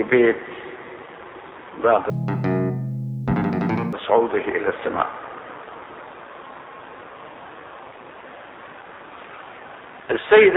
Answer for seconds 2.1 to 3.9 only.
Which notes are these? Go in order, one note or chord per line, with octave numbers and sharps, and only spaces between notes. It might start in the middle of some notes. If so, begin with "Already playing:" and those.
Already playing: C3 E3 G#3
G2
F#2
G2 D3 F3 A#3
G#2
G2
F#2
G2
A2
A#2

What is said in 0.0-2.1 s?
بيت بعد